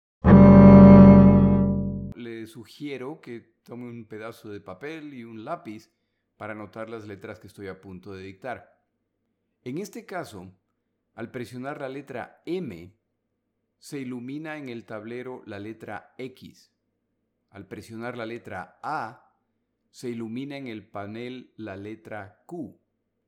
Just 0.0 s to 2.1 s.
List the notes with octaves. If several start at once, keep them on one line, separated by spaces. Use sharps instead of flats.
F#1 G3